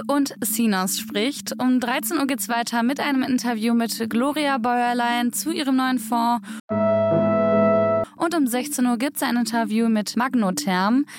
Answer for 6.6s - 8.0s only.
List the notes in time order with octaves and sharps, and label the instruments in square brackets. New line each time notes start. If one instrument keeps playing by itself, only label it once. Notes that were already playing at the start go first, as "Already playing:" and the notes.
[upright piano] G#2 [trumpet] E5
[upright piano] E3 G#3 B3 E4
G#2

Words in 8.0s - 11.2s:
und um 16 Uhr gibt's ein Interview mit Magnotherm.